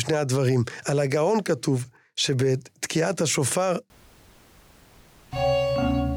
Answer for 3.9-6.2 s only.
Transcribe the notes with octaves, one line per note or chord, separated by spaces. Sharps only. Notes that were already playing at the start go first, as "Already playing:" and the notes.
C#2 C3 C#5 F#5 G5
D2 C3 A3 B3 C#4